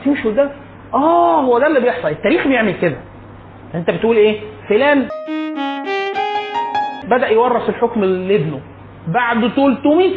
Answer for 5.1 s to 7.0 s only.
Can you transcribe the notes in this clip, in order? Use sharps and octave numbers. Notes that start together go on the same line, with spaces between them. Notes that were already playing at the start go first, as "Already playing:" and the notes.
Already playing: D#5
D#4
C#4
G4
G#4 G5
G#5
A#5
G#5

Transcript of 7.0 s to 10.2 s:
بدأ يورث الحكم لابنه. بعد 300